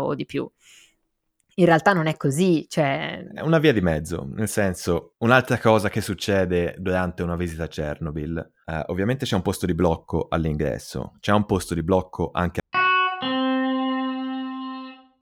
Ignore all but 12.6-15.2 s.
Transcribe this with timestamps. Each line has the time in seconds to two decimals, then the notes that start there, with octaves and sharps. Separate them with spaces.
12.74 F#4
13.22 C4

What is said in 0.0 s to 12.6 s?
o di più. In realtà non è così, cioè... È una via di mezzo, nel senso, un'altra cosa che succede durante una visita a Chernobyl, eh, ovviamente c'è un posto di blocco all'ingresso, c'è un posto di blocco anche